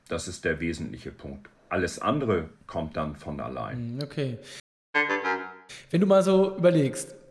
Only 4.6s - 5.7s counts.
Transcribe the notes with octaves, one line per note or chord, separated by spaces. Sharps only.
D3
G2
F#2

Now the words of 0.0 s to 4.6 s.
Das ist der wesentliche Punkt. Alles andere kommt dann von allein. Hm, okay.